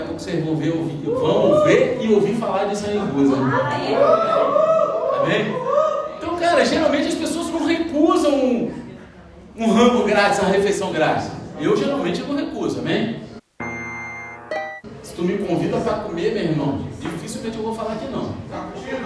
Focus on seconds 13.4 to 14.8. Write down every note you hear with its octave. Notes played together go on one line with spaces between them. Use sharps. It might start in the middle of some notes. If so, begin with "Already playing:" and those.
E2 A#2 C7
D#5 G5 B6